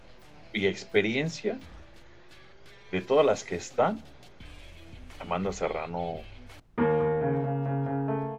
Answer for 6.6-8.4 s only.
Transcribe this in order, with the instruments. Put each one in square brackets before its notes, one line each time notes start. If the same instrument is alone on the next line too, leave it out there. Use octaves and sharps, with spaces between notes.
[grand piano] D#2 [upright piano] A#3
[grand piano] D#2
C#3
C#3
C#3
C#3
A3